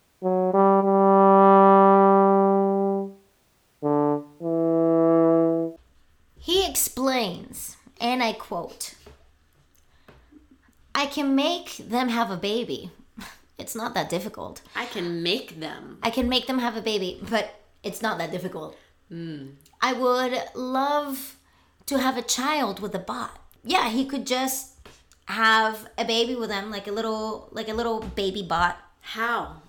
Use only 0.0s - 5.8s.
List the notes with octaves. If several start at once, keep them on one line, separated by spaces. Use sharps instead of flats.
F#3
G3
G3
D3
E3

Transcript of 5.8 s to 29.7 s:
He explains, and I quote I can make them have a baby. It's not that difficult. I can make them. I can make them have a baby, but it's not that difficult. Hmm. I would love to have a child with a bot. Yeah, he could just have a baby with them, like a little, like a little baby bot. How?